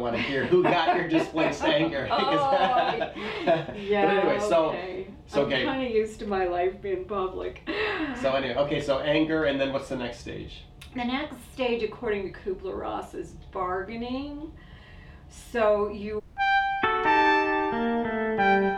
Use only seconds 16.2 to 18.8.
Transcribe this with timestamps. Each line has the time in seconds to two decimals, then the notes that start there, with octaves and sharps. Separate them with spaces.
16.39 G5
16.83 F#4 A4
17.05 D#4 G4 A5
17.72 A#3
18.05 A3
18.38 G3 G5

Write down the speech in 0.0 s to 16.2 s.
want to hear who got your displaced anger. Oh, but anyway, so okay. so I'm okay. kind of used to my life being public. so anyway, okay. So anger, and then what's the next stage? the next stage, according to Kubler Ross, is bargaining. So you